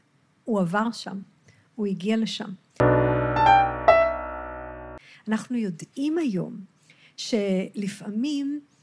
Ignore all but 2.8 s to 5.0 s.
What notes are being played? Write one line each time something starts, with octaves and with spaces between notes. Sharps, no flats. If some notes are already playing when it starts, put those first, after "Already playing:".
Already playing: B1 B2 B3 D4
A5
G5
E5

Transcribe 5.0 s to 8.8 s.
אנחנו יודעים היום שלפעמים